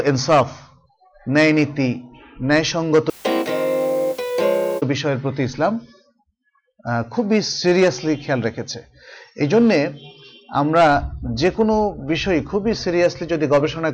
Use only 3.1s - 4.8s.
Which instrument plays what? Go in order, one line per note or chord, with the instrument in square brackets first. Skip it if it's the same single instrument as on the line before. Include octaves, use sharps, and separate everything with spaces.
[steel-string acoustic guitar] G3 G#3 A#3 C4 E4 F#4
F2 D#3 C4
B4
F3 G#3 C#5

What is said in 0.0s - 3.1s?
ইনসাফ, ন্যায় নীতি, ন্যায়সঙ্গত